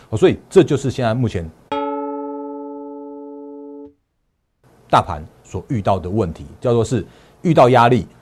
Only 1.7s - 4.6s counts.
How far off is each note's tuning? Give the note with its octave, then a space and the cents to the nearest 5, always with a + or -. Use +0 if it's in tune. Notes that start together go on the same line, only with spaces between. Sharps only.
C#4 +40 A4 -20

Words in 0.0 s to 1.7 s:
所以这就是现在目前